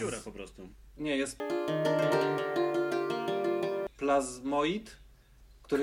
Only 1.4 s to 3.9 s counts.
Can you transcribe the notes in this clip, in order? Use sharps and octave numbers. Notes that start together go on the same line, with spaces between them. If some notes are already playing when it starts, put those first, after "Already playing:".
Already playing: D4 G#4
F4
D#3
D4 A#4
D3 C5
G4 A#4
D3
D3
F4
F4
F4 G4
A#3
G3
F4
G3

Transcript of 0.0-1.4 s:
Dziura po prostu. Nie, jest